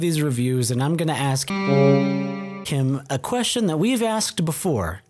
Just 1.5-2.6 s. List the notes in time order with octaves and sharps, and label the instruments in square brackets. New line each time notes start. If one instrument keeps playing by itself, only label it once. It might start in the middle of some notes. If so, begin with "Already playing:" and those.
Already playing: [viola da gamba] G3
[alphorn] C#3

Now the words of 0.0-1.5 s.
these reviews and I'm going to ask